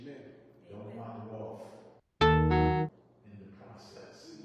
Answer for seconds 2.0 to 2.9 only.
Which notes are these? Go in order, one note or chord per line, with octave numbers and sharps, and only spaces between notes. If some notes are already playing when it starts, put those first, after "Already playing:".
D#2 D#3 A4 A5
F#3